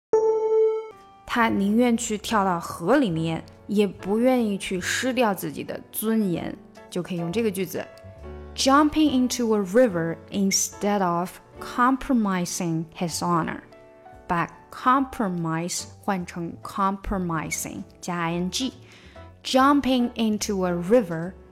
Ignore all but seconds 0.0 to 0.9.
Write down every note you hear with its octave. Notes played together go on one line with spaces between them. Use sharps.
A4